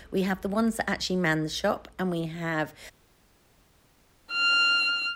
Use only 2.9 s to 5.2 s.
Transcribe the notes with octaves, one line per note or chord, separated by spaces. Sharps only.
F6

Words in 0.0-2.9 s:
We have the ones that actually man the shop, and we have